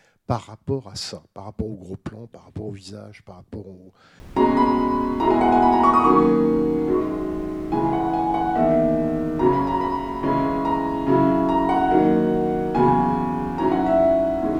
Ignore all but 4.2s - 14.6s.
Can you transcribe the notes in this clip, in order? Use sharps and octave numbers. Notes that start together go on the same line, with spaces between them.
B2 G#3 C#4 A#5
B5
B2 G#3 B3 E4 A#5
G#5
F#5
G#5
B5
A#5
C#6
D#6
D#3 F#3 A#3 C#4 C#6
F#2 D#3 G#3
C#3 E3 G#3 G#5
F#5
G#5
F#5
E2 D#3 A#3 D#4 E5
F#2 C#3 F#3 C#4 A#5
B5
A#5
B5
C#3 E3 G#3 C#4 E4
A#5
C#3 F#3 C#4 E4
A#5
F#5
F#2 D#3 F#3 A#3 D#4
E2 C#3 F#3 G#5
G#2 F#3 C#4 E4 A#5
F#5
E5
D#3 G#3 C#4 E4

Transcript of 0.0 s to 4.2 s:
par rapport à ça, par rapport au gros plan, par rapport au visage, par rapport au.